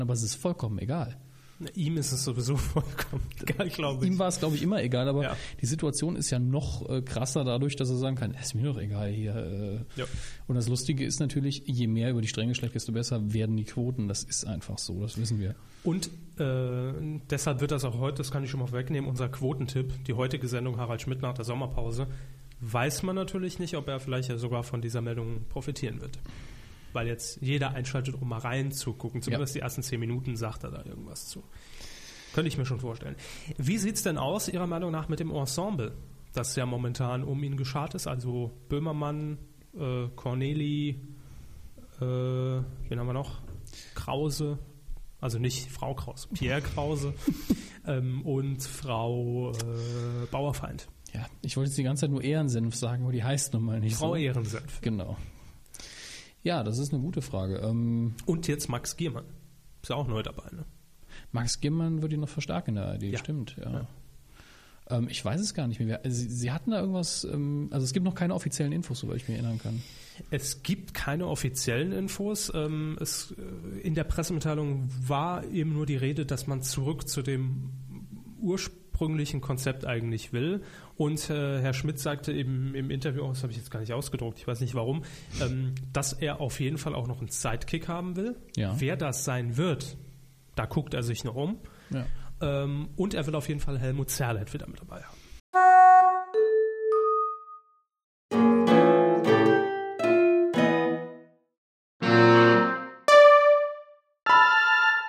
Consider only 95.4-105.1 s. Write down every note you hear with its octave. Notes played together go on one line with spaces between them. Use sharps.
F#4
A4
D#6
F#2 A#3 G#4
E3 F3 A3 C#4
A2 C#3 G4 A4
G4
F4 E5
E3 B3 D#5
A#2 F#3 A#3 C4
D5
A5 B5 E6 F6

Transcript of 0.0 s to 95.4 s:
aber es ist vollkommen egal. Ihm ist es sowieso vollkommen egal, glaube ich. Ihm war es, glaube ich, immer egal, aber Ja. die Situation ist ja noch äh, krasser dadurch, dass er sagen kann, ist mir doch egal hier. Äh. Ja. Und das Lustige ist natürlich, je mehr über die Stränge schlägt, desto besser werden die Quoten. Das ist einfach so, das wissen wir. Und äh, deshalb wird das auch heute, das kann ich schon mal wegnehmen, unser Quotentipp, die heutige Sendung Harald Schmidt nach der Sommerpause, weiß man natürlich nicht, ob er vielleicht ja sogar von dieser Meldung profitieren wird. Weil jetzt jeder einschaltet, um mal reinzugucken. Zumindest die ersten zehn Minuten sagt er da irgendwas zu. Könnte ich mir schon vorstellen. Wie sieht's denn aus, Ihrer Meinung nach, mit dem Ensemble, das ja momentan um ihn geschart ist? Also Böhmermann, äh, Corneli, äh, wen haben wir noch? Krause, also nicht Frau Krause, Pierre Krause ähm, und Frau äh, Bauerfeind. Ja, ich wollte jetzt die ganze Zeit nur Ehrensenf sagen, aber die heißt nun mal nicht Frau so. Ehrensenf. Genau. Ja, das ist eine gute Frage. Ähm, Und jetzt Max Giermann. Ist ja auch neu dabei, ne? Max Gimmann würde ihn noch verstärken in der ARD, Ja. stimmt, ja. Ähm, ich weiß es gar nicht mehr. Sie, Sie hatten da irgendwas, ähm, also es gibt noch keine offiziellen Infos, soweit ich mich erinnern kann. Es gibt keine offiziellen Infos. Ähm, es, äh, in der Pressemitteilung war eben nur die Rede, dass man zurück zu dem ursprünglichen Konzept eigentlich will. Und äh, Herr Schmidt sagte eben im Interview, oh, das habe ich jetzt gar nicht ausgedruckt, ich weiß nicht warum, ähm, dass er auf jeden Fall auch noch einen Sidekick haben will. Ja. Wer das sein wird, da guckt er sich noch um. Ja. Ähm, und er will auf jeden Fall Helmut Zerlett wieder mit dabei haben.